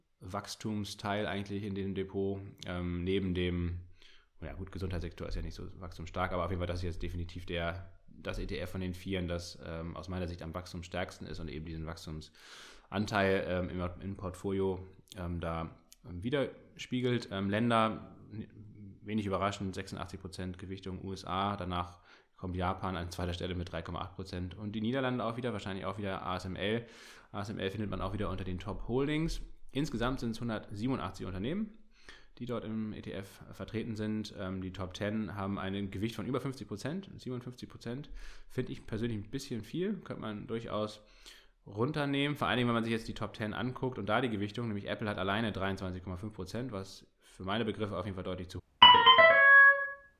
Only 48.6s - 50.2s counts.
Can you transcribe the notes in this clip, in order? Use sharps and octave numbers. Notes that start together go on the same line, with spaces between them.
B5
A#4
C6
E5
C#5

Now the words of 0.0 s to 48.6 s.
Wachstumsteil eigentlich in dem Depot, ähm, neben dem, ja gut, Gesundheitssektor ist ja nicht so wachstumsstark, aber auf jeden Fall das ist jetzt definitiv der, das ETF von den Vieren, das ähm, aus meiner Sicht am wachstumsstärksten ist und eben diesen Wachstumsanteil ähm, im, im, Portfolio ähm, da widerspiegelt. Ähm, Länder, wenig überraschend, 86 Prozent Gewichtung USA, danach kommt Japan an zweiter Stelle mit 3,8 Prozent und die Niederlande auch wieder, wahrscheinlich auch wieder ASML. ASML findet man auch wieder unter den Top Holdings. Insgesamt sind es 187 Unternehmen, die dort im ETF vertreten sind. Ähm, die Top 10 haben ein Gewicht von über 50 Prozent, 57 Prozent. Finde ich persönlich ein bisschen viel, könnte man durchaus runternehmen. Vor allen Dingen, wenn man sich jetzt die Top 10 anguckt und da die Gewichtung, nämlich Apple hat alleine 23,5 Prozent, was für meine Begriffe auf jeden Fall deutlich zu